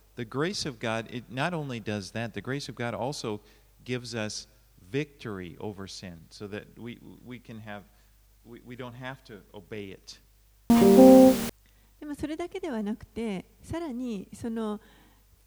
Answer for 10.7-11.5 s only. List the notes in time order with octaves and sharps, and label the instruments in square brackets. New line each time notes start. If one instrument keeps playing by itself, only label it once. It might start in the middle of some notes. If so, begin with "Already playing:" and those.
Already playing: [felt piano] A#3
G3
[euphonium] C4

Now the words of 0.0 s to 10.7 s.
the grace of God, it not only does that, the grace of God also gives us victory over sin so that we, we can have, we, we don't have to obey it.